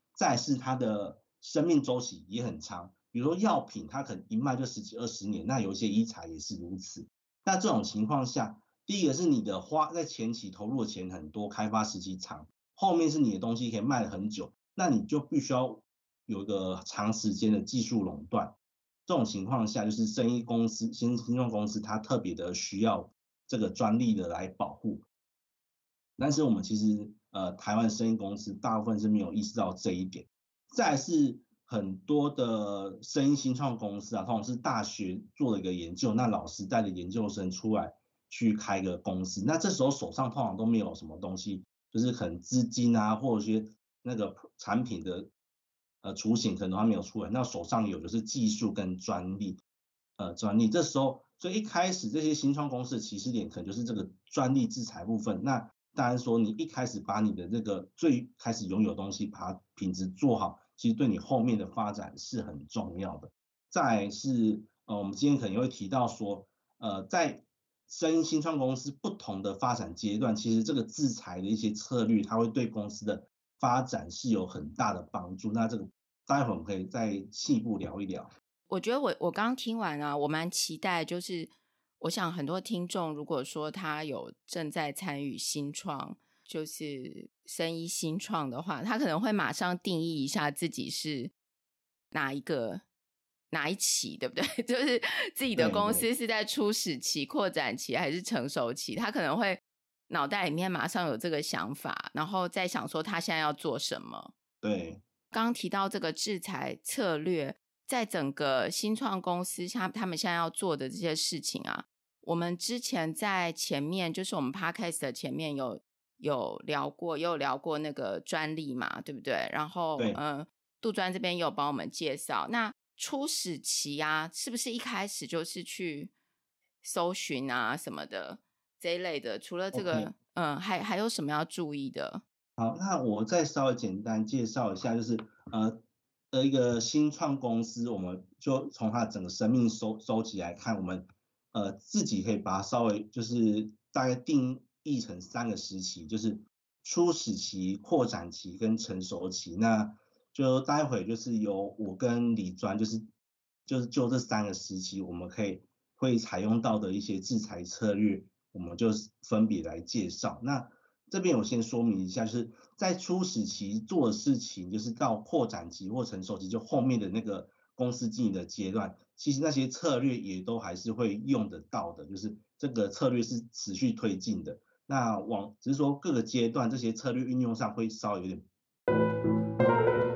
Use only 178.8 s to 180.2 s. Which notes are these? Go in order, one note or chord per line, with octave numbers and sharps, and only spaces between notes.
A2 E3 B4
A2 E3
A#2 C5
A#4
A4
B4
A#2